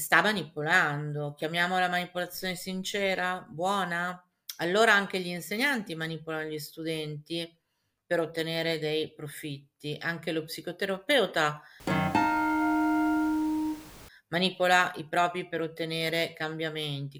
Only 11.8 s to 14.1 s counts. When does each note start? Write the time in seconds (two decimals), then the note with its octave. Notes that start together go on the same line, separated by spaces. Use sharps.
11.87 F#2 D#3
12.15 D#4 F5 A5